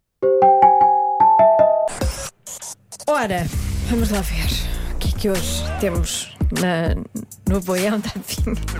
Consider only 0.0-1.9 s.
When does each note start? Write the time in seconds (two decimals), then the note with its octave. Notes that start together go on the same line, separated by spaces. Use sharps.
0.23 G4 C5
0.42 G5
0.62 G#5
0.81 G#5
1.20 A5
1.39 E5
1.59 D#5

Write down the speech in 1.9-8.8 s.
Ora, vamos lá ver. O que é que hoje temos na, no boião da adivinha?